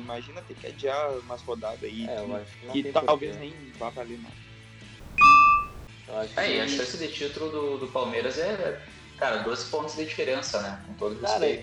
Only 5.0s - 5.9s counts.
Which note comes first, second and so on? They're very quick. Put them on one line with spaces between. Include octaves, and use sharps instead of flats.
D#7 D6 E7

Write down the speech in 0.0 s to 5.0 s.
Imagina ter que adiar umas rodadas aí é, que, que talvez nem vá valer nada.